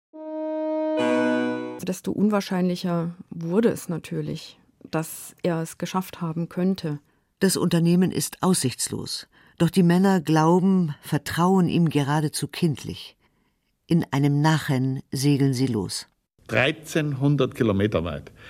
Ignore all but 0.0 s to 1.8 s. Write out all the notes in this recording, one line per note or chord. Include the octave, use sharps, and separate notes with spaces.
D#4
B2 B4